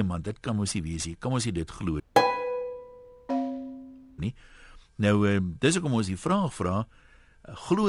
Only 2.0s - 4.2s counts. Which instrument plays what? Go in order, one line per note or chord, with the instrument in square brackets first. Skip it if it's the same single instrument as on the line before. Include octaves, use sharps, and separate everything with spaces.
[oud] B4 [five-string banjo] G#5
[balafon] C4 C#5 F5